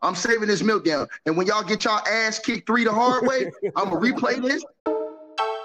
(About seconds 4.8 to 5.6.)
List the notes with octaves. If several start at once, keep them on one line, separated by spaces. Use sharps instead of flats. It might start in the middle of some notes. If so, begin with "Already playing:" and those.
D#4 A4
A4 E5 G5 C#6 E6 G6